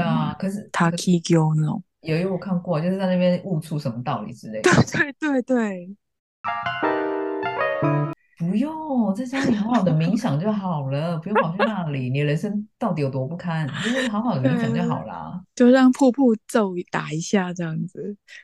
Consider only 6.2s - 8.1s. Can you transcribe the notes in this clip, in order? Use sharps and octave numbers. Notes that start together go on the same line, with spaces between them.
F5 G#5 A#5 D6 E6
F5 C6 F6 F#6
D#4 G4 A#4 B4 E5 A5
F5 A5
B4 C#5 D#5
D3 E4 D#6